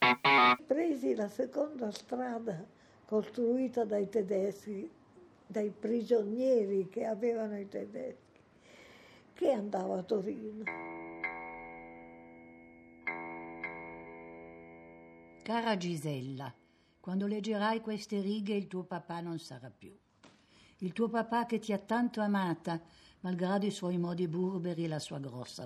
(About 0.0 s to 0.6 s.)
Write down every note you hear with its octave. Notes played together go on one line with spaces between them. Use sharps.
B2
C#3
B2